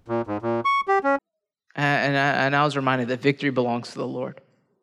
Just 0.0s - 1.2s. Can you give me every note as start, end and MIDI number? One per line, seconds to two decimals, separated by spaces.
0.08 0.22 46
0.27 0.37 44
0.42 0.60 46
0.65 0.81 85
0.88 0.99 67
1.04 1.15 61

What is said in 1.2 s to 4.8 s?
And, I, and I was reminded that victory belongs to the Lord.